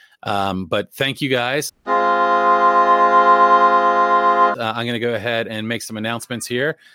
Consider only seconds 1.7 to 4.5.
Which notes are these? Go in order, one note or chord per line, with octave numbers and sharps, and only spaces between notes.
G#3 C4 F4 D#5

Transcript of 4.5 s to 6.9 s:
Uh, I'm going to go ahead and make some announcements here.